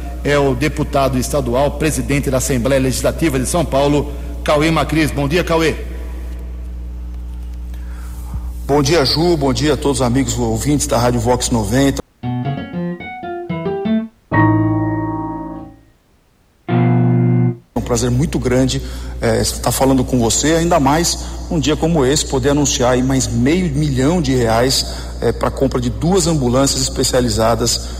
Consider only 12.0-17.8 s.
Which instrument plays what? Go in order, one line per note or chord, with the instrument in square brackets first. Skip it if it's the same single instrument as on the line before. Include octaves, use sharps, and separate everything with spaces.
[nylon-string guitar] B2
C#3
C#4
F3
F#5
F4
E3
G4
A3
[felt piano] A1 E3 D#4 A#5 C#6 A#6
[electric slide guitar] B2 F3 F4